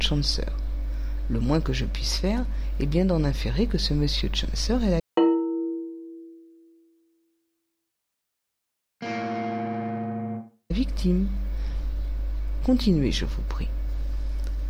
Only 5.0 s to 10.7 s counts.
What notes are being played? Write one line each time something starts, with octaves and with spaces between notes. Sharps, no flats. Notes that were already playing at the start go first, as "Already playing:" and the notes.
E4 A#4
A2 A#3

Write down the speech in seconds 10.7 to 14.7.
victime. Continuez, je vous prie.